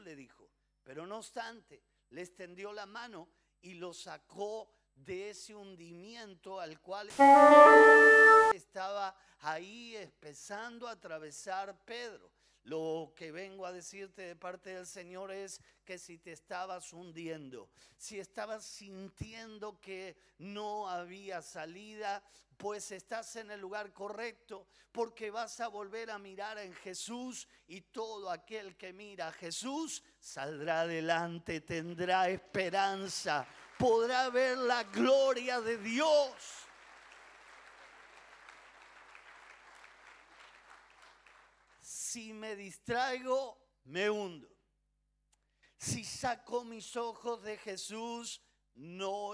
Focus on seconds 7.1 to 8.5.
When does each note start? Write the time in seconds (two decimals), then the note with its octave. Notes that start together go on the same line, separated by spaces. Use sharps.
7.19 C#4
7.35 D4
7.50 D4
7.66 A4